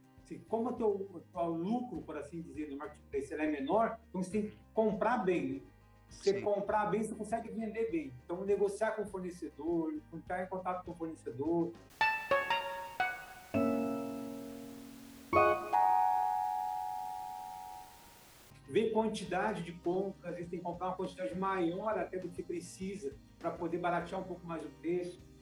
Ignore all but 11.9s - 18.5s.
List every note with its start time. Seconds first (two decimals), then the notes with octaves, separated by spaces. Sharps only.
12.01 A5
12.31 C#5
12.50 A#5
13.00 F#5
13.54 A#3 C#4 E5 E7
15.33 F4 G#4 D#5 F#5 C#6
15.73 F#5 G#5 A#5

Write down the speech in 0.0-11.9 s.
Assim, como o teu, o lucro, por assim dizer, no marketplace é menor, então você tem que comprar bem. Né? Se você Sim. comprar bem, você consegue vender bem. Então, negociar com o fornecedor, entrar em contato com o fornecedor,